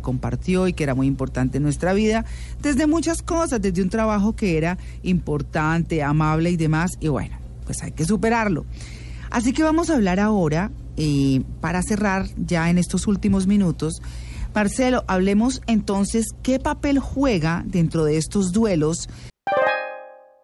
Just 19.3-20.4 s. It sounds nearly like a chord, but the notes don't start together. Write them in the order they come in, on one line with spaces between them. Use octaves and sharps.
G5 D5 C5 D#5 G#5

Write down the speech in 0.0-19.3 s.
compartió y que era muy importante en nuestra vida, desde muchas cosas, desde un trabajo que era importante, amable y demás, y bueno, pues hay que superarlo. Así que vamos a hablar ahora, eh, para cerrar ya en estos últimos minutos, Marcelo, hablemos entonces qué papel juega dentro de estos duelos